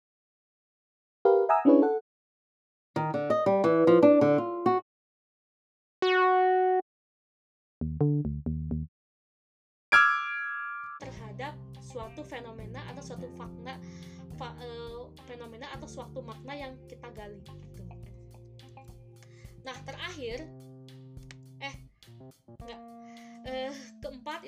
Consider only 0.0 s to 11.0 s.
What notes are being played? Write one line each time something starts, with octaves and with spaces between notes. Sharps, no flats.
G4 A#4 B4 F5
E5 F#5 G#5 A#5 D#6 E6
C#4 D4 E4 G#4 B4 C#5
A4 F#5
D#3
D3
D#5
G3
E3
F3
D4
D3
F4
F#4
F#4
D#2
D3
D2
D#2
D#2
D6 E6 F6 G#6 D7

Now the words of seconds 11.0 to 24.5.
terhadap suatu fenomena atau suatu fakta fa, e, fenomena atau suatu makna yang kita gali gitu. Nah, terakhir eh enggak eh, keempat